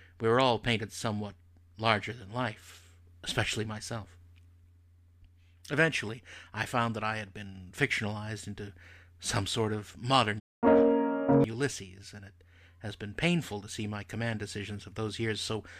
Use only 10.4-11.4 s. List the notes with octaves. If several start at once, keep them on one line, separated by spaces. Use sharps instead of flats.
A#3 C#4 A#4 D#5
C#3 A#3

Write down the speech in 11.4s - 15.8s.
Ulysses, and it has been painful to see my command decisions of those years so